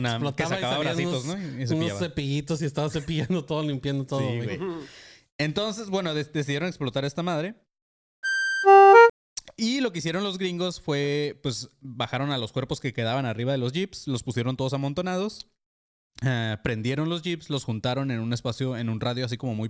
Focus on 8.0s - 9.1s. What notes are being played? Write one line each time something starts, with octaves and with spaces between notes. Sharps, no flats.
G6
G4
A#4